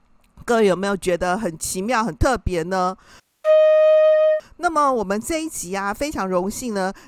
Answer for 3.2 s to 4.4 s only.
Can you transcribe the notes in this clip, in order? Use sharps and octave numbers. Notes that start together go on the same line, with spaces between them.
D#5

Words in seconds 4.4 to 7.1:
那么我们这一集啊，非常荣幸呢，